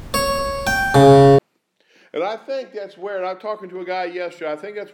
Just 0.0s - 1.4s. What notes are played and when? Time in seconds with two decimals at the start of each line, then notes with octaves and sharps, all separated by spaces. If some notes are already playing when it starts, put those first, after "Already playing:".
0.14 C#5
0.67 G5
0.95 C#3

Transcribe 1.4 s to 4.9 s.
And I think that's where, and I'm talking to a guy yesterday, I think that's